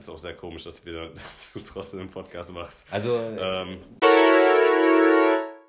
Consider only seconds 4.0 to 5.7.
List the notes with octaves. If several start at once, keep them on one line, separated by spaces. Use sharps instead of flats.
E4 F#4 A4 A#4 C#5